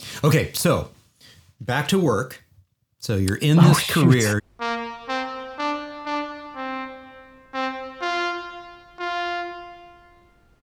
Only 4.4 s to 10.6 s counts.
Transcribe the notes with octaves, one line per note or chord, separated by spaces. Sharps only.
A#3
C4
D4
D4
C4
C4
F4
F4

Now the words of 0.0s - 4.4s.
Okay, so back to work. So you're in this oh, career.